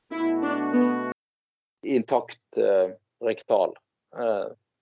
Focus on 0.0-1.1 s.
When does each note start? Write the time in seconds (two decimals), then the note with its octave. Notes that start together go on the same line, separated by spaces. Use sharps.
0.11 B2 A3 E4 F#4
0.42 D4
0.73 B3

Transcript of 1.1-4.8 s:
intakt eh, rektal. Eh,